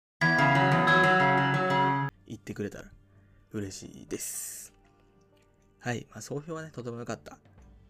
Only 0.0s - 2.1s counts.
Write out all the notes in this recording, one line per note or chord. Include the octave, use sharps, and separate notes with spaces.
E2 G#6 B6
C#3
F#3
E2
F#3 E6 G#6
F#3
C#3
F#3
F#3
C#3